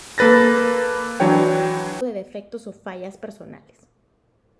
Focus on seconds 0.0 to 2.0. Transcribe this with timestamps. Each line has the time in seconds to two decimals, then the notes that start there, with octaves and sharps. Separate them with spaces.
0.18 A#3 A4 B4 A6 A#6
1.20 E3 F#3 D4 C#5 G5